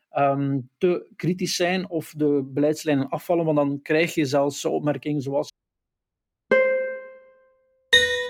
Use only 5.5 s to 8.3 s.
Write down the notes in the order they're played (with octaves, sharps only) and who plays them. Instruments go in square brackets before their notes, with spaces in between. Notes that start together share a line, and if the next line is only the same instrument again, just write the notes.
[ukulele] C5
[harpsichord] B4 [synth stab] A#6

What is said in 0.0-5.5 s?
um, te kritisch zijn of de beleidslijnen afvallen, want dan krijg je zelfs opmerkingen zoals